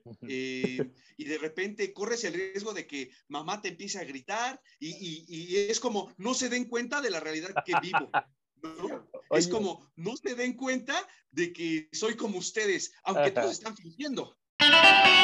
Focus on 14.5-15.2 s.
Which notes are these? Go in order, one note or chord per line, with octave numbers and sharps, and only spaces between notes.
D4
E4
G4
F#4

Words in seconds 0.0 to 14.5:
Eh, y de repente corres el riesgo de que mamá te empiece a gritar y, es como no se den cuenta de la realidad que vivo. Es como no se den cuenta de que soy como ustedes, aunque todos están fingiendo.